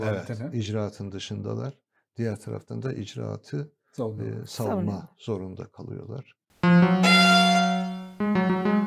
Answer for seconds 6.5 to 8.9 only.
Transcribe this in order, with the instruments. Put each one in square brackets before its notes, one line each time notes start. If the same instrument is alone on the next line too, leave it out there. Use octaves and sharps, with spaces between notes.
[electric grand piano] F3
F#3
[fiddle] F5
[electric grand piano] G#3
F#3
F#3
G#3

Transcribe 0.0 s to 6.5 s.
olan Evet, bitene. icraatın dışındalar. Diğer taraftan da icraatı e, savunma Savunuyor. zorunda kalıyorlar.